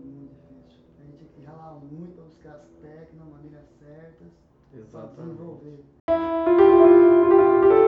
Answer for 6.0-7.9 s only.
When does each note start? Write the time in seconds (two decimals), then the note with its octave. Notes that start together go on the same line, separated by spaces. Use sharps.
6.08 E4
6.46 F4
6.58 G4
6.69 F4
6.80 E4
6.85 F4
7.23 F4
7.31 G4
7.39 F4
7.63 G4
7.70 A4